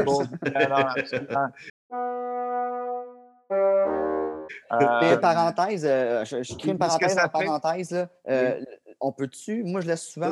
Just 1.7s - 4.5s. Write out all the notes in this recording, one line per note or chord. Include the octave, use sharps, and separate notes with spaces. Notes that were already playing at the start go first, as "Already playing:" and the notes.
B3
G3
D#2